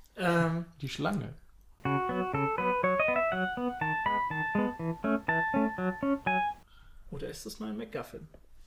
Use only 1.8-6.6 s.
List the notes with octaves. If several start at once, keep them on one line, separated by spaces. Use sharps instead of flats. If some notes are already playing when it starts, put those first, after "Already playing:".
C#3 F#4
F#3 B3
C#3 A4
F#3 B3 B4
F#3 C#5
D#5
B3
E5
F#3 F#5
B3
D#3 A5
G#3 B3 B5
D#3 A5
G#3 B3
E3
A3 C#4
E3 A5
A3 C#4
F#3
C#4
F#3 G#5